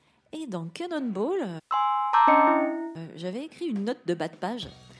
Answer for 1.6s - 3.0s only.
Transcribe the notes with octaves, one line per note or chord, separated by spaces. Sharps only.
G#5 C6 E6
A5 A#5 C6 D6 E6 G6
C#4 D4 D#5 C#7
E4